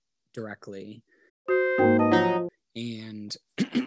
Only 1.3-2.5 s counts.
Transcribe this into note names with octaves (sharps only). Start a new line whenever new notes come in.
F#4 C5
G#2 A#3 F#4 A#4 G5
B4 D#5 A5
F3 F#3 D#4